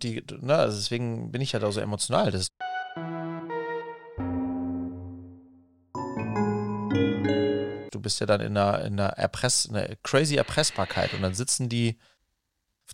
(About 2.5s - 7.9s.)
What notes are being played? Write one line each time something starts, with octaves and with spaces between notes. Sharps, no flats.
F#5
E3
A#4
F#2 C4
B2 C#4 A5 B5
A1 A3 D#7
G#3 B5
A#1 G#2 C#3 C#4 A#4
D4 G#4 C#5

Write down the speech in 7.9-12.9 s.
du bist ja dann in einer, in einer Erpress, einer crazy Erpressbarkeit und dann sitzen die auf